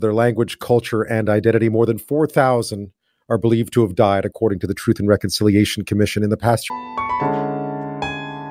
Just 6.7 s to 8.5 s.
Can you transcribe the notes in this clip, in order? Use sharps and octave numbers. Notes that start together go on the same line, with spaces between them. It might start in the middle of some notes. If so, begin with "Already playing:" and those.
Already playing: B3 A5 B5
C#6
B5
D3 G#3 C#4 E4 A5
G#5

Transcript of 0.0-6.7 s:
their language, culture, and identity. More than 4,000 are believed to have died, according to the Truth and Reconciliation Commission. In the past